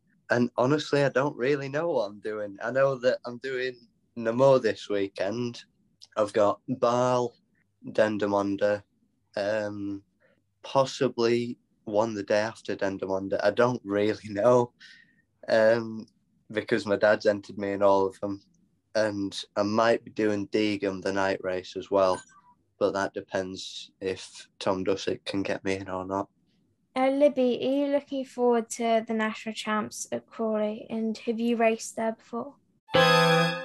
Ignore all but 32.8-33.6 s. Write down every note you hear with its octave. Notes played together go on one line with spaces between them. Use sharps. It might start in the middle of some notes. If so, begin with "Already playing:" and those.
E3 C5 G5 A5 D#6 G#6